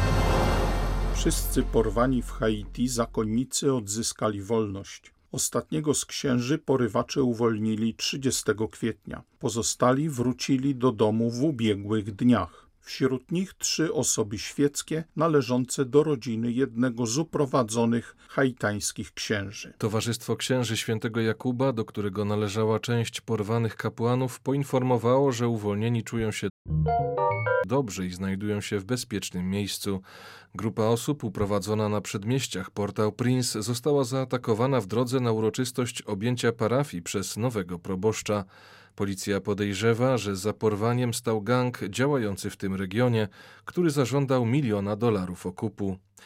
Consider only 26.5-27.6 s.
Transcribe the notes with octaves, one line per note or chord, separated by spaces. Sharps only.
G1 D#2 D#3
A#4 F5
C#3 B4
G4 B4 D5 G#5 A#5 D6
A2 C#7
B4 C5 D5 B5 F6 G6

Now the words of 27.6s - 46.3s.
dobrze i znajdują się w bezpiecznym miejscu. Grupa osób uprowadzona na przedmieściach Port-au-Prince została zaatakowana w drodze na uroczystość objęcia parafii przez nowego proboszcza. Policja podejrzewa, że za porwaniem stał gang działający w tym regionie, który zażądał miliona dolarów okupu.